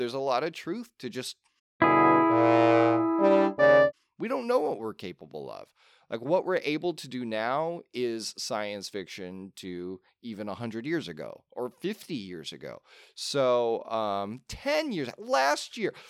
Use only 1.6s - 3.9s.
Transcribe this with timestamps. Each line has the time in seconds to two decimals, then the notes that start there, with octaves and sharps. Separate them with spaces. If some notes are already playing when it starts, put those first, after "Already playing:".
1.82 G2 B2 D3 E4 G#4
2.30 A#2
3.19 G3 D4
3.58 D#2 C#3 D5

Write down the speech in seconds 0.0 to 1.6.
there's a lot of truth to just